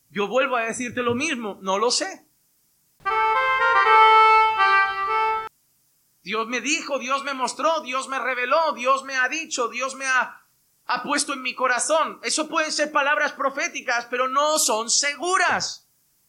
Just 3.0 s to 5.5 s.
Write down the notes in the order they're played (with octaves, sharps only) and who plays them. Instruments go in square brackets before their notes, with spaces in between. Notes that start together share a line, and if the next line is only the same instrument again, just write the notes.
[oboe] G4
A4
C5
A#4
G4
A4
G4
A4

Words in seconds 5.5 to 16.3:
Dios me dijo, Dios me mostró, Dios me reveló, Dios me ha dicho, Dios me ha, ha puesto en mi corazón. Eso pueden ser palabras proféticas, pero no son seguras.